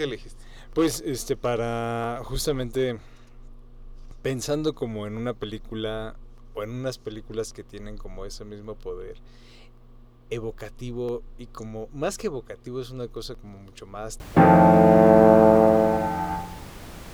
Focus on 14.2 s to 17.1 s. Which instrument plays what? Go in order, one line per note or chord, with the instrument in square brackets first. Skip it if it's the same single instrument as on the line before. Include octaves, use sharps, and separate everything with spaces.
[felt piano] F2 D#3 F3 [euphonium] A2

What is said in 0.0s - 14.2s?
elegiste? Pues este para justamente pensando como en una película o en unas películas que tienen como ese mismo poder evocativo y como más que evocativo es una cosa como mucho más